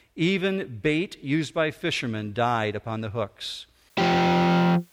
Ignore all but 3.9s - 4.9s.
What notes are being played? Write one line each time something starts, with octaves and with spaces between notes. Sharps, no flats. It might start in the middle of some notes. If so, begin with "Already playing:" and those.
F3 G4